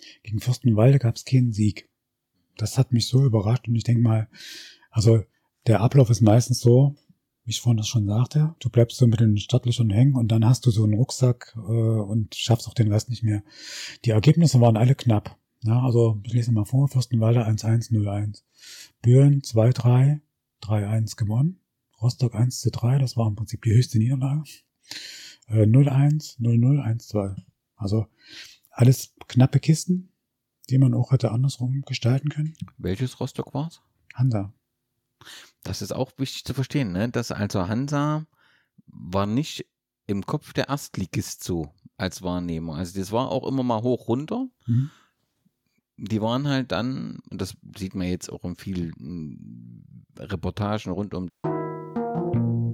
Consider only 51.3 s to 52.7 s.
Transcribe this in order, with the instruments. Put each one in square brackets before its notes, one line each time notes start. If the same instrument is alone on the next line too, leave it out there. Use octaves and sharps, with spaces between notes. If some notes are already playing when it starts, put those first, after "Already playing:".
[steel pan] D#3 E4 F#4
A#3
E3 F3
[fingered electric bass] A#2 A#3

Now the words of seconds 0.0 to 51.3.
gegen Fürstenwalde gab es keinen Sieg. Das hat mich so überrascht und ich denke mal, also der Ablauf ist meistens so, wie ich vorhin das schon sagte, du bleibst so mit den Startlöchern hängen und dann hast du so einen Rucksack äh, und schaffst auch den Rest nicht mehr. Die Ergebnisse waren alle knapp. Ja, also ich lese mal vor, Fürstenwalde 1-1, 0-1. Büren 2-3, 3-1 gewonnen. Rostock 1 zu 3, das war im Prinzip die höchste Niederlage. Äh, 0-1, 0-0, 1-2. Also alles knappe Kisten, die man auch hätte andersrum gestalten können. Welches Rostock war's? Hansa. Das ist auch wichtig zu verstehen, ne? dass also Hansa war nicht im Kopf der Erstligist so als Wahrnehmung. Also das war auch immer mal hoch runter. Mhm. Die waren halt dann, und das sieht man jetzt auch in vielen Reportagen rund um